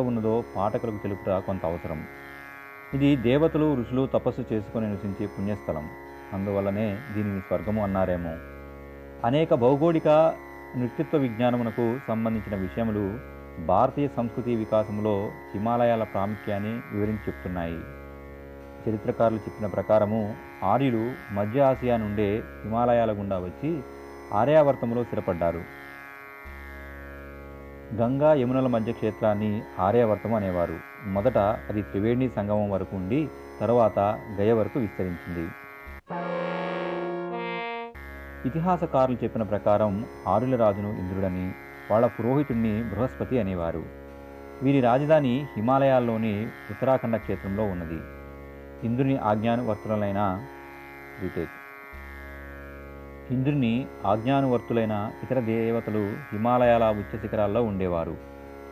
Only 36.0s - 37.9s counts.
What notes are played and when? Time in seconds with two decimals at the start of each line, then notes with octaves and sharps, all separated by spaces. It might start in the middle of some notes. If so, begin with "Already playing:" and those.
36.10 E2 F3 A#4 C#5
37.30 A#3